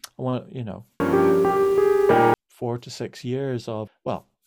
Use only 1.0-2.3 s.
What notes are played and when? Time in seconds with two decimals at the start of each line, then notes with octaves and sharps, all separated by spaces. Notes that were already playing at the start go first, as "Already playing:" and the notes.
Already playing: G2 F3 A#3 C#4
1.13 G4
1.45 G4
1.78 G#4
2.09 A#2 G3 A#3 D#4 G4 A#4